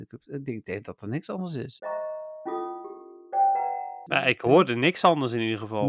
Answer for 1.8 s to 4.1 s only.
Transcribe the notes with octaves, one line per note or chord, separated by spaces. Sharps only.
C5 D#5 E5 A#5 C#6
C#4 E4 F4 A4 D#6
G4
C5 D5 G5
B4 D5 F#5 A#5